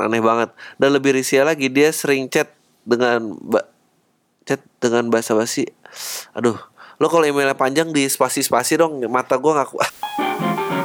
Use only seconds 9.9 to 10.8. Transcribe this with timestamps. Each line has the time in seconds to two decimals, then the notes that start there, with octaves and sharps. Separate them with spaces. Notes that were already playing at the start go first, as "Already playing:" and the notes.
10.03 G#5
10.19 D4 F#4 G#4 E5 G5
10.39 E3 G#3 C4 F4
10.58 G4 A5
10.69 E2 D3 F#3 C#4 A#5